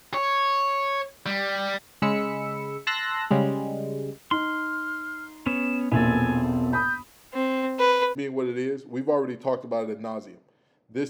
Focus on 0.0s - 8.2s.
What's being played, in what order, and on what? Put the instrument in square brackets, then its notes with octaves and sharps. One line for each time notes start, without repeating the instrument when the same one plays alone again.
[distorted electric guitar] C#5
G3
[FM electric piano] C#3 G#3 B5 E6 C#7
A5 C6 E6 F#6 A#6
C#3 G3 G#3
[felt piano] D#4 [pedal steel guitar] C6 [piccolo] F6
[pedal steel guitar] B3 C#4 [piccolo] E7
[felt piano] E1 A#1 A#2 [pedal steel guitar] B3 C4 A4 [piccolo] G#5
[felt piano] B5 D#6 [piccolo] G6
[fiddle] C4
B4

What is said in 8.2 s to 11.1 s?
being what it is, we've already talked about it ad nauseum. This